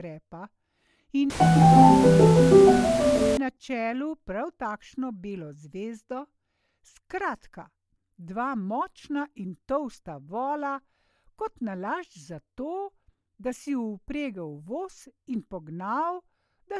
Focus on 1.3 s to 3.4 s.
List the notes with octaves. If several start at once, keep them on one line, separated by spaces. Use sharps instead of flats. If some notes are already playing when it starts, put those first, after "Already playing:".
E3 F#5
E3
G5
C4
G5
A5
G3
E3 B4
E3 A4
C4 B4
G3 G4
B2 F#5
B2 E5
C4 D5
A3 D5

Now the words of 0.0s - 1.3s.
repa in